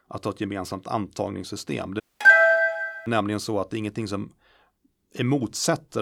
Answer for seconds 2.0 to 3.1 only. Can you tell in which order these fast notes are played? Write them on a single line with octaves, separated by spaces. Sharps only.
G#5 G6 E5